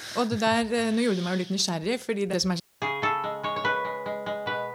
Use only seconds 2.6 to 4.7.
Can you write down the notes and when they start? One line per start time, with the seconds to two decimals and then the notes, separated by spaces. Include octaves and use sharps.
2.82 C#3 G#4
3.02 C#3 A4
3.24 G#3
3.43 G#3 C#5
3.56 C#5
3.64 C#3 B4
3.85 G#3
4.06 G#3
4.26 G#3
4.46 B2 B4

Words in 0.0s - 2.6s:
Og det der, eh, nå gjorde du meg jo litt nysgjerrig, fordi det som er